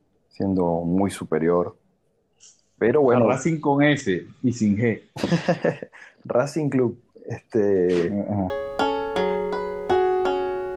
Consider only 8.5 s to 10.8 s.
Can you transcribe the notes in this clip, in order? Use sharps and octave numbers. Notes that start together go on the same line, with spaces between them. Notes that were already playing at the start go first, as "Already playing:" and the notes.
Already playing: G#4 C#5
C#4 A4
F#3 G#4
B4
F#4 G#4
C#4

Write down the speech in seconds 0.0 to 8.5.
siendo muy superior. Pero bueno. Racing con S y sin G. Racing Club. Este,